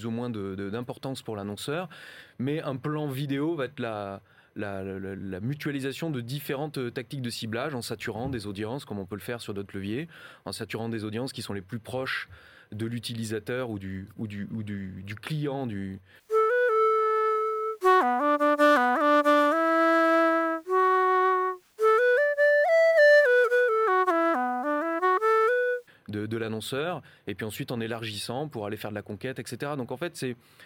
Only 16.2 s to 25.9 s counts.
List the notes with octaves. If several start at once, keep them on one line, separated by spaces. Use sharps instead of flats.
A4
B4
A4
F#4
B3
D4
D4
D4
B3
E4
D4
D4
E4
F#4
A4
B4
D5
D5
F#5
E5
E5
D5
D5
B4
A4
B4
A4
F#4
F#4
E4
B3
D4
E4
F#4
A4
B4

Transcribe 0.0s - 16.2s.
ou moins d'importance pour l'annonceur, mais un plan vidéo va être la, mutualisation de différentes euh, tactiques de ciblage en saturant des audiences, comme on peut le faire sur d'autres leviers, en saturant des audiences qui sont les plus proches de l'utilisateur ou du, ou du, client de,